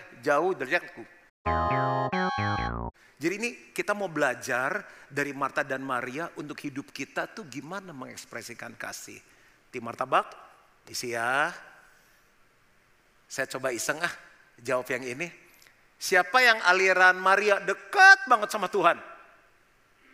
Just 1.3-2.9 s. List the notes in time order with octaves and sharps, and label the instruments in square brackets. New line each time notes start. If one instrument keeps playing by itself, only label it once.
[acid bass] E2 [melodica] F4 G#4 D#5
[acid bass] C3
[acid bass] F#3 [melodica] G5 G#5 C#6
[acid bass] G#2
A#1